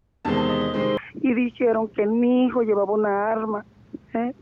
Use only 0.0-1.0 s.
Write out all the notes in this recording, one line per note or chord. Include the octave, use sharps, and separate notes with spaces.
E2 C3 D#3 G#3 C4 A5
A5
D#5
D#5
C3 D#3 G#3 C4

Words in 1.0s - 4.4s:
Y dijeron que mi hijo llevaba una arma, ¿eh?